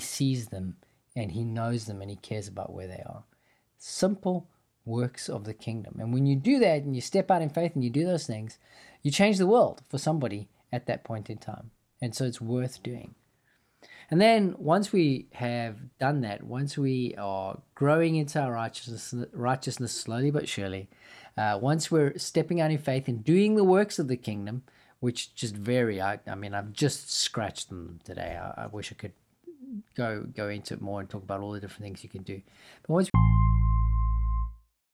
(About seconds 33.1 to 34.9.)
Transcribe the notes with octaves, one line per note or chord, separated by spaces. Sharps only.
A1 C6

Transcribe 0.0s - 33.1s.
sees them and he knows them and he cares about where they are. Simple works of the kingdom. And when you do that and you step out in faith and you do those things, you change the world for somebody at that point in time. And so it's worth doing. And then once we have done that, once we are growing into our righteousness, righteousness slowly but surely, uh, once we're stepping out in faith and doing the works of the kingdom, which just vary. I, I mean, I've just scratched them today. I, I wish I could go go into it more and talk about all the different things you can do. But once